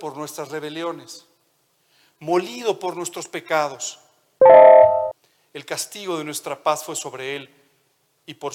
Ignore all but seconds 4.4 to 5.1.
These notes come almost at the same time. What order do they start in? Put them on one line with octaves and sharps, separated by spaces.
C5 A5 E5 D#5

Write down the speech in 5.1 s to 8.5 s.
El castigo de nuestra paz fue sobre él y por